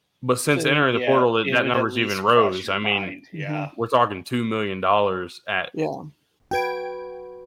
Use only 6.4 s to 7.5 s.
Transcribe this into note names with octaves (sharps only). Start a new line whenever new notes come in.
F#4 B4 G5 G#6 D7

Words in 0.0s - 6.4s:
But since So, entering the Yeah, portal, that, that number's even rose. I mean, mind. yeah. we're talking two million dollars at Yeah,